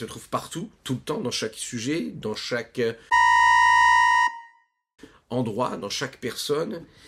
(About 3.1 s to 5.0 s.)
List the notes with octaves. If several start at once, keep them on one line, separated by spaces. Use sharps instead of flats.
A#5 B5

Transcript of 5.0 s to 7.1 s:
endroit, dans chaque personne,